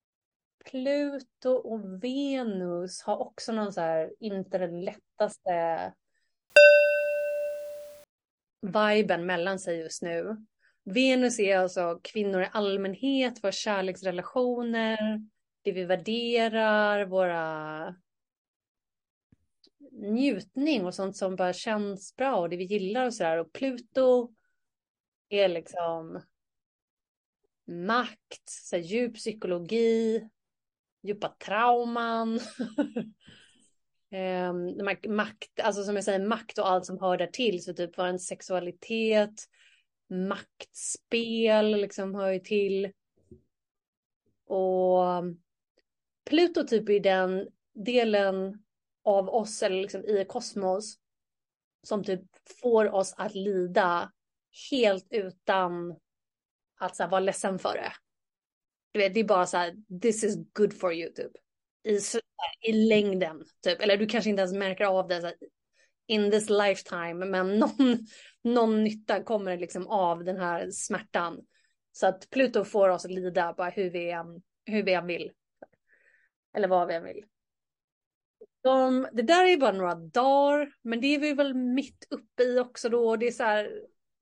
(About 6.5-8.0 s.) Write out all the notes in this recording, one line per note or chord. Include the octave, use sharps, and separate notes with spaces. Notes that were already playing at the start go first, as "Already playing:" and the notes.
D5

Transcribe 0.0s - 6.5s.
Pluto och Venus har också någon så här, inte den lättaste